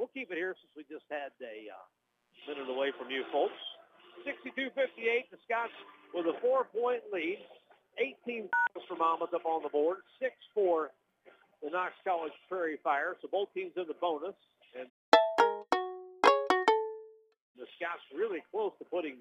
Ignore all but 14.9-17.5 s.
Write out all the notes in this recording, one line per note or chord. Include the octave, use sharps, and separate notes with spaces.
E5 A5
G#3 A#4
F#4
G#4 C5 C#5
F#4
A4